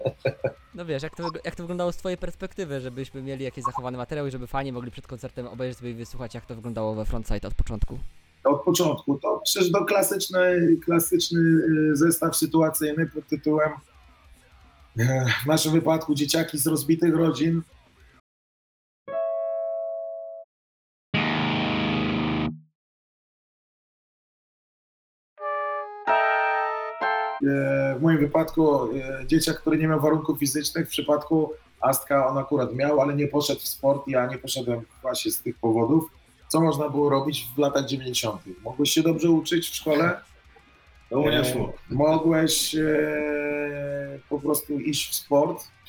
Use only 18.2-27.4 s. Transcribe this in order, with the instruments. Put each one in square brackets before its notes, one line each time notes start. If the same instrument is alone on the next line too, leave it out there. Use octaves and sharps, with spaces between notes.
[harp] C#5 E5
[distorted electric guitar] D#2 G#3
[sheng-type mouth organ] G#4 [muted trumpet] D5
[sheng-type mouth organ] A4 D#5 A5 [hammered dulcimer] A#4 E5 [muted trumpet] G5
[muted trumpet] A4 [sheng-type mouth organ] F5 [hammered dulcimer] G5 C6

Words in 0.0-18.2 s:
No wiesz, jak to, jak to wyglądało z twojej perspektywy, żebyśmy mieli jakieś zachowane materiały i żeby fani mogli przed koncertem obejrzeć sobie i wysłuchać, jak to wyglądało we frontside od początku. Od początku to przecież to klasyczny, klasyczny zestaw sytuacyjny pod tytułem e, w naszym wypadku dzieciaki z rozbitych rodzin,